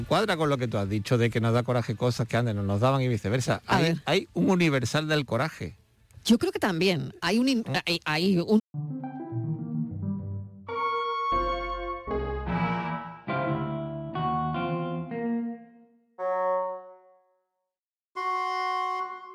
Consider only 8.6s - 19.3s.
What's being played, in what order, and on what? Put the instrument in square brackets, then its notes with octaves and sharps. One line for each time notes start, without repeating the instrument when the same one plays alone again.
[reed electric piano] D3
C4
G5
E4
A#2
D#3
A#3
D#3
G2
G3
G2
[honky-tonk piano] A#4 [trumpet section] C#6
[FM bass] F#1 [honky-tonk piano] F4 C5
[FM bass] C2 [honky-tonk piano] G#3 G#4
[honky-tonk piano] E2 A#2 [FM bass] F3 [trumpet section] A#3 E4
[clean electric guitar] C#2 G#2 E4 G4 C5 F5
D2 E4
D#2 F#4
E2 C4 F4
A#3
[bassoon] F#3
[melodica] F#4 C6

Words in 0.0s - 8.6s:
cuadra con lo que tú has dicho de que nos da coraje cosas que antes no nos daban y viceversa. A Hay, ver. hay un universal del coraje. Yo creo que también hay un, in- ¿Eh? hay, hay un